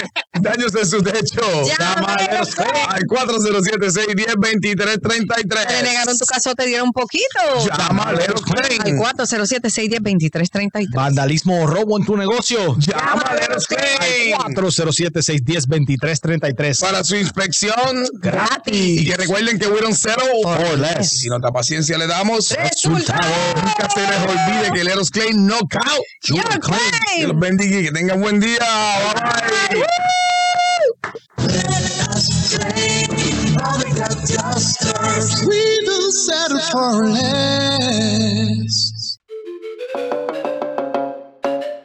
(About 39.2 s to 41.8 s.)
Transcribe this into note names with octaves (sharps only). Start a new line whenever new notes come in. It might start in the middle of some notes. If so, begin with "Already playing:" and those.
A4
F4
A4
B4
C5
C#3 B4
D3
D#3 C#5
D3 C5
D3
C#3
C#3
C#3 C#5
D5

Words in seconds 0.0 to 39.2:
daños en su techo. Llama. Al 407-610-2333. Te negaron tu caso, te dieron un poquito. Claim. Al 407-610-2333. Vandalismo o robo en tu negocio. Llama a Leros Claim. 407-610-2333. Para su inspección Gratis. Que recuerden que fueron cero Or less. Si nota paciencia le damos Resultado. Nunca se les olvide que el Eros Claim knockout. Claim. Que los bendiga y que tengan buen día. Bye bye. We will settle for less.